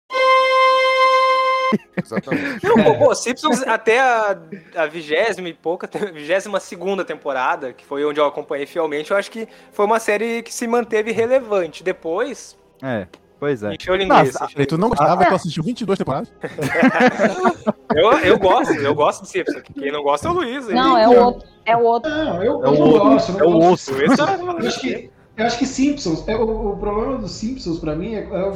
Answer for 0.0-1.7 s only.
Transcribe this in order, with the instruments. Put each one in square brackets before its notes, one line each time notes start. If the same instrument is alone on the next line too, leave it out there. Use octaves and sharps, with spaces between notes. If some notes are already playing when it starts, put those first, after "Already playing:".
[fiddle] C5 C6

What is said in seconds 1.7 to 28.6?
Exatamente. Não, pô, pô, Simpsons até a, vigésima e pouca, vigésima segunda temporada, que foi onde eu acompanhei fielmente, eu acho que foi uma série que se manteve relevante. Depois, É, pois é. encheu linguiça. Nossa, E tu não gostava, tu assistiu 22 temporadas? Eu, eu gosto, eu gosto de Simpsons. Quem não gosta é o Luiz. Não, é o outro. É o outro. Eu, É eu o eu é não o osso. É- Eu que, eu acho que Simpsons, é, o, o problema dos Simpsons pra mim é, é o